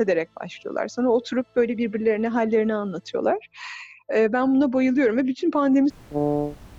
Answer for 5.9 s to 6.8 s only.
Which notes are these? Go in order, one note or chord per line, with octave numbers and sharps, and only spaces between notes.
D3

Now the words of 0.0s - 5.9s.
ederek başlıyorlar. Sonra oturup böyle birbirlerine hallerini anlatıyorlar. E, ben buna bayılıyorum ve bütün pandemi